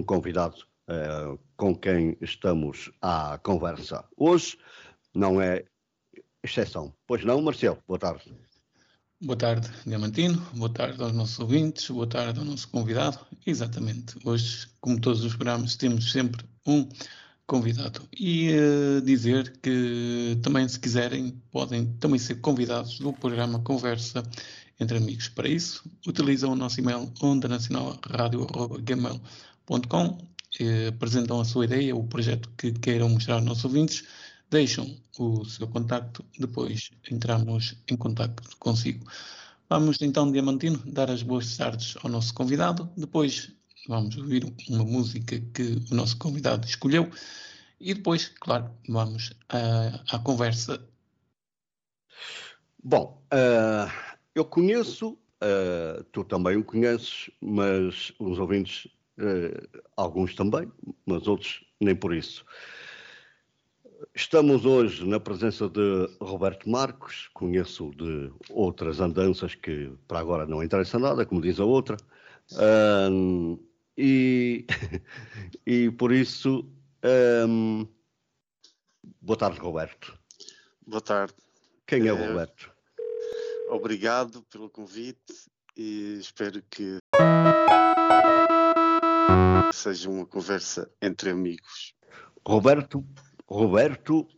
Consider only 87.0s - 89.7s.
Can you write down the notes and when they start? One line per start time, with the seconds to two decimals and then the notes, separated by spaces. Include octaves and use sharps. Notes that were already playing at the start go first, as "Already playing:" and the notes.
87.13 C#5
87.19 E3 D#5
87.45 E4 D#5
87.68 G#5
87.71 E4 F#5
87.97 E4
88.10 F#5
88.19 E5
88.24 E4 D#5
88.36 E5
88.49 E4
88.76 E4
89.02 E4
89.29 F#2
89.55 E4